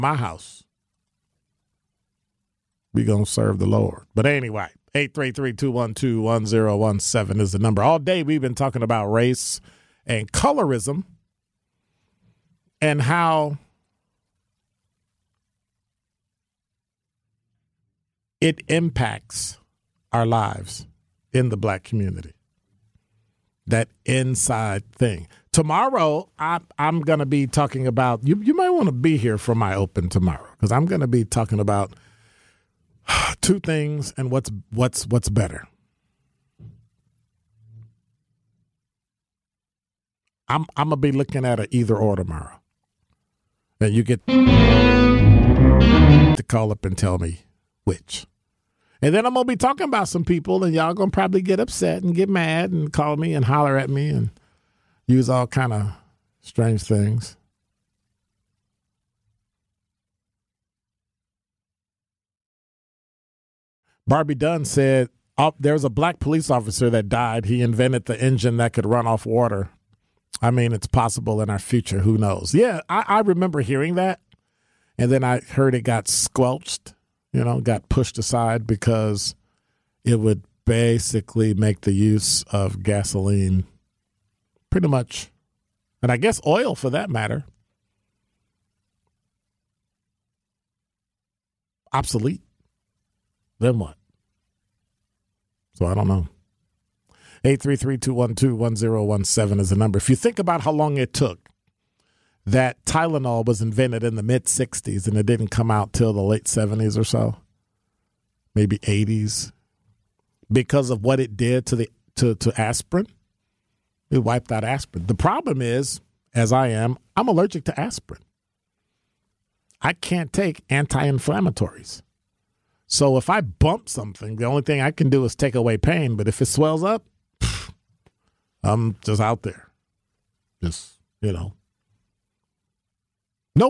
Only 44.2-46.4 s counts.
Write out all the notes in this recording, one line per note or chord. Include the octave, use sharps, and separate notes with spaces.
C4
A1 A2 B3
A#3
B3
G#1 G#2
A#1 A#2
B1 B2
C2 C3
A#3
D#2 D#3 B3
D2 D3
B3
D#3